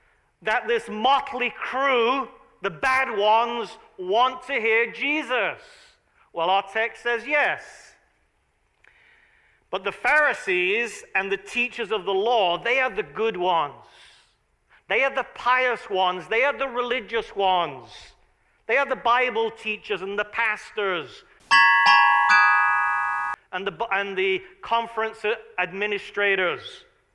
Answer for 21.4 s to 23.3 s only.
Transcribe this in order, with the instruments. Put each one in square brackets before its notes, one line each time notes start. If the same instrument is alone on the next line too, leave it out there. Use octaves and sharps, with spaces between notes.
[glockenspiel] A#5 C#6 G#6 A6 B6 F#7
G#5 A#5 B5 C#6 G#6
D#6 F#6 G#6 D7 E7